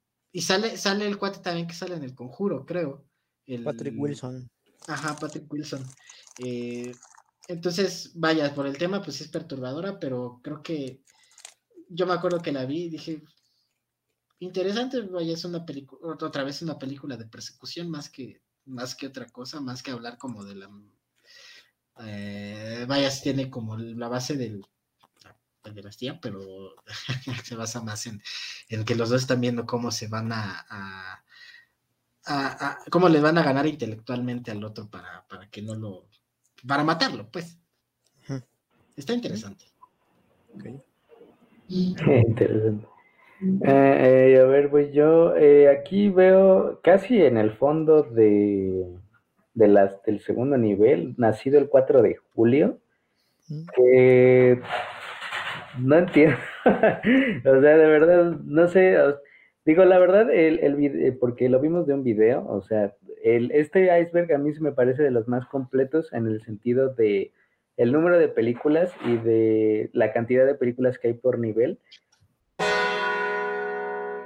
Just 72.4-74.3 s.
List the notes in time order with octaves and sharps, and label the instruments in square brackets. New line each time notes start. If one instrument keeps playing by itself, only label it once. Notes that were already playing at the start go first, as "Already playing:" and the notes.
[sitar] F#3 G#3 B3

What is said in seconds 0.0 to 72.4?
y sale, sale el cuate también que sale en el conjuro, creo. Patrick Wilson. Ajá, Patrick Wilson. Eh, entonces, vaya, por el tema, pues es perturbadora, pero creo que yo me acuerdo que la vi y dije, interesante, vaya, es una película, otra vez una película de persecución más que, más que otra cosa, más que hablar como de la... Eh, vaya, tiene como la base del dinastía, pero se basa más en, en, que los dos están viendo cómo se van a, a, cómo les van a ganar intelectualmente al otro para, para que no lo, para matarlo, pues. Está interesante. Interesante. Eh, eh, a ver, pues yo eh, aquí veo casi en el fondo de, de las, del segundo nivel, nacido el 4 de julio, que no entiendo. o sea, de verdad, no sé. Digo, la verdad, el, el video, porque lo vimos de un video, o sea, el, este iceberg a mí se me parece de los más completos en el sentido de el número de películas y de la cantidad de películas que hay por nivel.